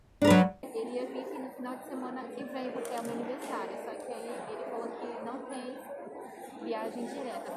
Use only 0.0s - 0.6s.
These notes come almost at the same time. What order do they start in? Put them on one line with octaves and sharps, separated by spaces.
D4 A#4 B4 F#3